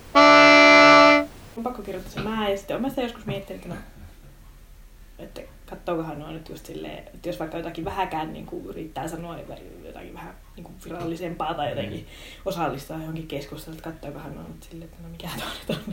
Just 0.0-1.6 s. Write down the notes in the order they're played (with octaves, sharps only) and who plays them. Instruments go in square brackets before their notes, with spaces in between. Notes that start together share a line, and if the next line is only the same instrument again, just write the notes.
[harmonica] D4 E5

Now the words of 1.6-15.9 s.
on pakko kirjoittaa se mä. Ja sitten mä sitä joskus miettinyt, että no, että kattookohan nuo nyt just silleen, että jos vaikka jotakin vähäkään niin kuin yrittää sanoa jotakin vähän niin kuin virallisempaa tai jotenkin osallistua johonkin keskusteluun, että kattookohan nuo nyt silleen, että no mikä tuo nyt on